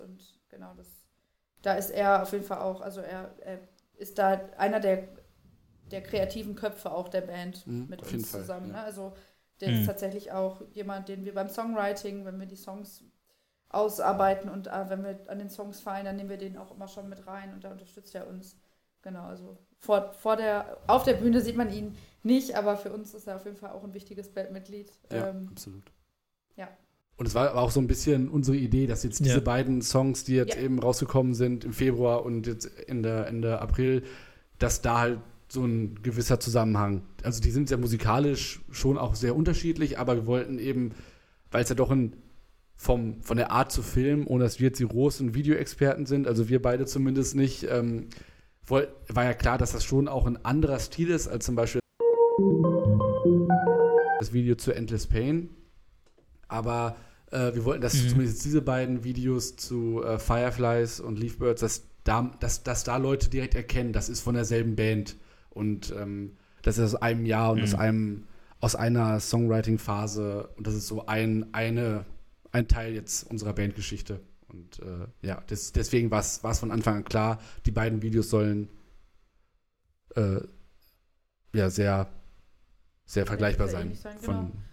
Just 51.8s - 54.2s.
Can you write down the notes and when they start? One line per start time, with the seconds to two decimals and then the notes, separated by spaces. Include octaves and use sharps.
52.00 A#4
52.13 A#4
52.38 G3
52.51 E3
52.64 C5
52.85 G#2
53.00 C5
53.25 F3
53.50 F#5
53.67 A#4
53.80 A#4
53.98 G5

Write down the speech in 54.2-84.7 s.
das Video zu Endless Pain. Aber äh, wir wollten, dass mhm. zumindest diese beiden Videos zu äh, Fireflies und Leafbirds, dass da, dass, dass da Leute direkt erkennen, das ist von derselben Band. Und ähm, das ist aus einem Jahr und mhm. aus einem aus einer Songwriting-Phase und das ist so ein, eine, ein Teil jetzt unserer Bandgeschichte. Und äh, ja, das, deswegen war es von Anfang an klar, die beiden Videos sollen äh, ja sehr, sehr vergleichbar sein, sein genau. von,